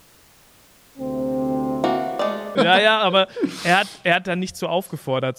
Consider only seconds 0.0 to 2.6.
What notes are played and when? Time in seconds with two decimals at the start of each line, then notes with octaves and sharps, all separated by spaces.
0.98 D2 C3 C4
1.84 E3 A#3 F#4
2.19 G#3 A3 D5